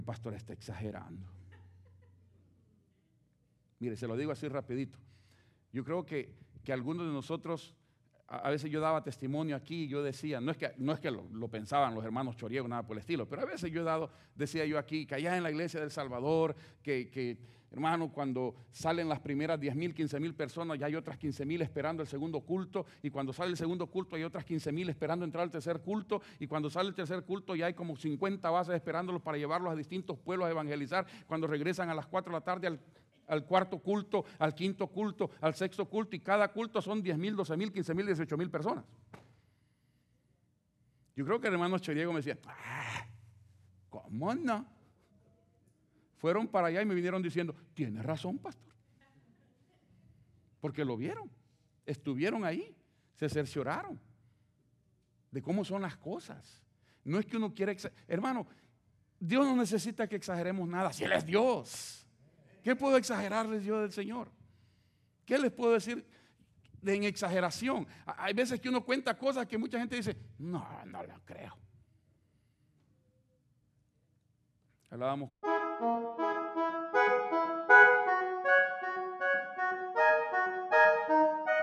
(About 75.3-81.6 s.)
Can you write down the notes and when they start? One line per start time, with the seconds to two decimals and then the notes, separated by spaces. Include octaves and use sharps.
75.44 E4 G#4
75.81 A#3
76.18 E4 G#4
76.56 E4
76.94 G#4 B4 F#5
77.31 E4
77.69 G#4 B4 F#5
78.07 F#4
78.45 C#5 F#5
78.82 F#4
79.20 C#5 F#5
79.57 F#4
79.95 A#4 D#5 G#5
80.32 F#4
80.71 A#4 D#5 G#5
81.08 D#4
81.46 D#5 F#5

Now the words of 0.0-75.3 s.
el pastor está exagerando. Mire, se lo digo así rapidito. Yo creo que, que algunos de nosotros a veces yo daba testimonio aquí y yo decía, no es que, no es que lo, pensaban los hermanos Choriego, nada por el estilo, pero a veces yo he dado, decía yo aquí, que allá en la iglesia del Salvador, que, hermano, cuando salen las primeras 10 mil, 15 mil personas, ya hay otras 15 mil esperando el segundo culto, y cuando sale el segundo culto hay otras 15 mil esperando entrar al tercer culto, y cuando sale el tercer culto ya hay como 50 bases esperándolos para llevarlos a distintos pueblos a evangelizar, cuando regresan a las 4 de la tarde al al cuarto culto, al quinto culto, al sexto culto, y cada culto son 10 mil, 12 mil, 15 mil, 18 mil personas. Yo creo que el hermano Cheriego me decía, ah, ¿cómo no? Fueron para allá y me vinieron diciendo, tiene razón, pastor. Porque lo vieron, estuvieron ahí, se cercioraron de cómo son las cosas. No es que uno quiera, hermano, Dios no necesita que exageremos nada, si Él es Dios. ¿Qué puedo exagerarles yo del Señor? ¿Qué les puedo decir de en exageración? Hay veces que uno cuenta cosas que mucha gente dice, no, no lo creo. Hablábamos